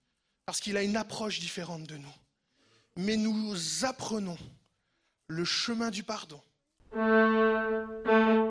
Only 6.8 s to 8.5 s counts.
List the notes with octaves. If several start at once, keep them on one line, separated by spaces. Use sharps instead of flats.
A3
A3